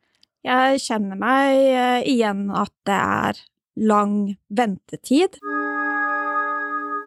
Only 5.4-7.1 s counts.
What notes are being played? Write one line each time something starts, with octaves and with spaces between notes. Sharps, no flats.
D4 G#4 D#6 G#6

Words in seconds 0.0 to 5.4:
Jeg kjenner meg igjen at det er lang ventetid.